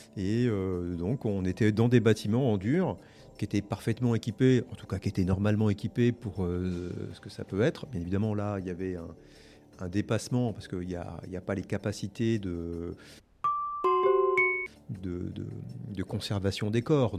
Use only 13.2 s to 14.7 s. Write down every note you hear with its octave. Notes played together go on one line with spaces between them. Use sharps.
D6
F#4 C6
G4 C5
C#7